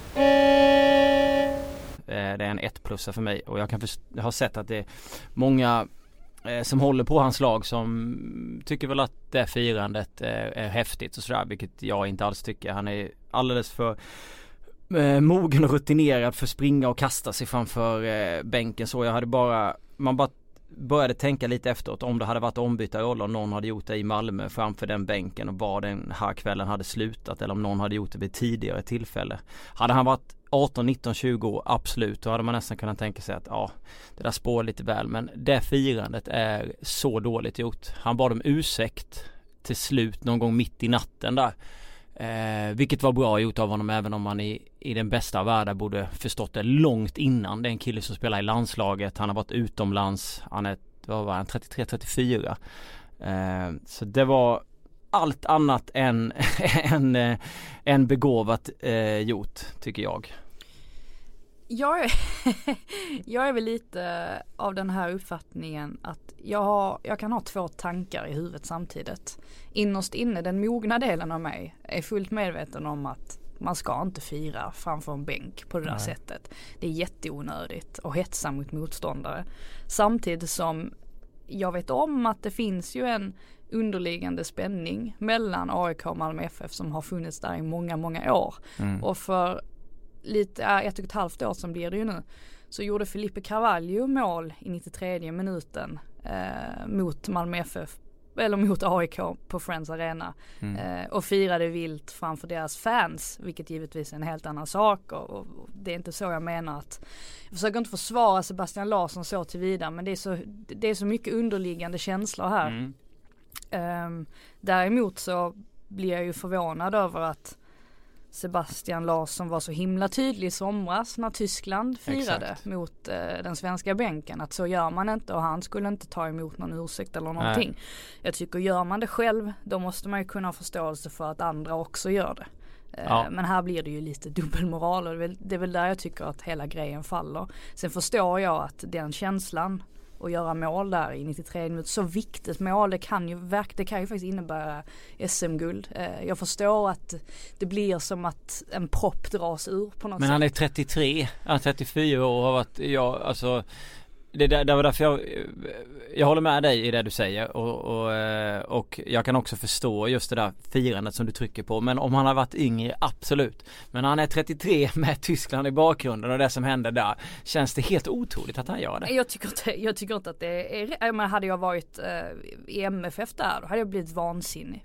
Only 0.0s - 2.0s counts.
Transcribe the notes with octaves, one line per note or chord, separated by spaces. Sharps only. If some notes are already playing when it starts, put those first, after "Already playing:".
C#4 D5